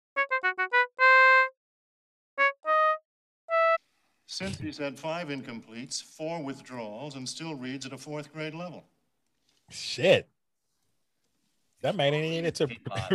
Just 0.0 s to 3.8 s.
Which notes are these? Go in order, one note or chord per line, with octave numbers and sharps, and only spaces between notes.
C#5
C5
F#4
F#4
B4
C5
C#5
D#5
E5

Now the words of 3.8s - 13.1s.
Since he's had five incompletes, four withdrawals, and still reads at a fourth grade level. Shit. That man ain't into